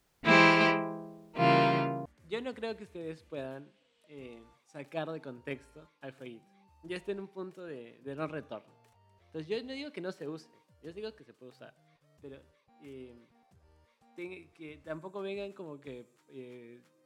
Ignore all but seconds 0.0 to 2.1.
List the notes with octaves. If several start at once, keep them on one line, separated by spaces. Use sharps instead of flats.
E3 G#3 E4 G4 C5
C#3 E3 G3 A#3 F4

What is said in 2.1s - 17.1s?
yo no creo que ustedes puedan eh, sacar de contexto al fueguito. Ya está en un punto de, de no retorno. Entonces yo no digo que no se use, yo digo que se puede usar. Pero eh, que tampoco vengan como que eh,